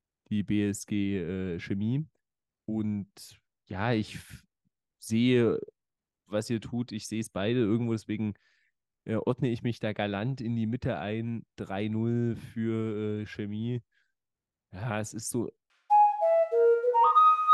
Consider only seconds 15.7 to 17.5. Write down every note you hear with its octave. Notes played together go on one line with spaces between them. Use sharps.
G#5
E5
A#4
B4
A#5
D#6
D#6